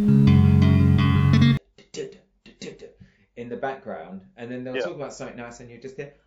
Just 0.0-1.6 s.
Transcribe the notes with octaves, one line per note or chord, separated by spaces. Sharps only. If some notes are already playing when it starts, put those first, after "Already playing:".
Already playing: G#3
C#3
F#2
C#3
F#2
C#3
F#2
C#3
A3
A#3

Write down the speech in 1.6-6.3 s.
in the background, and then they'll Yeah. talk about something nice, and you just hear